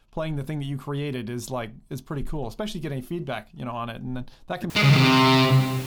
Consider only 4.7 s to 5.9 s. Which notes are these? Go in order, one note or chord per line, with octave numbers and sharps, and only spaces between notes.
G#3
C#3
D#3
C3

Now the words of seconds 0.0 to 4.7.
playing the thing that you created is like is pretty cool, especially getting feedback, you know, on it, and then that can